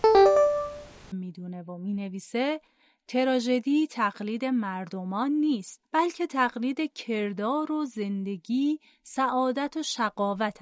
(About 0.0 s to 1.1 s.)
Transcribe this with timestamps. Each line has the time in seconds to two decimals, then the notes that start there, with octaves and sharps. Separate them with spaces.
0.04 A4
0.15 G4
0.26 D5
0.36 D5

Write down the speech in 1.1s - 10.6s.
می‌دونه و می‌نویسه تراژدی تقلید مردمان نیست بلکه تقلید کردار و زندگی سعادت و شقاوت